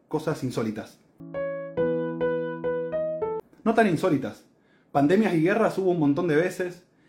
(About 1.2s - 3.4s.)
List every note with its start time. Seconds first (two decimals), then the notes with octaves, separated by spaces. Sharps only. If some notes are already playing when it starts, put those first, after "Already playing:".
Already playing: E3 C#4
1.34 C#5
1.77 E3 B3 B4
2.21 B4
2.64 B4
2.92 D#5
3.22 A4